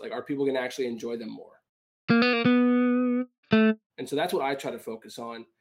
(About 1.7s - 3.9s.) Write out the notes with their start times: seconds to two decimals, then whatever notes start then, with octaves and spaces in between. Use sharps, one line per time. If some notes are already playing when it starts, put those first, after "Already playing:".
2.10 A#3
2.22 B3
2.33 A#3
2.45 B3
3.53 A3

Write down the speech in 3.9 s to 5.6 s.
And so that's what i try to focus on